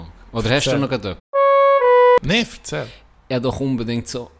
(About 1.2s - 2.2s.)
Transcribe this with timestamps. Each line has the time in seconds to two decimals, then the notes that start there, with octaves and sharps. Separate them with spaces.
1.35 C#5
1.80 B4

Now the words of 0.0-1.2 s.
Oder hast Erzähl. du noch etwas?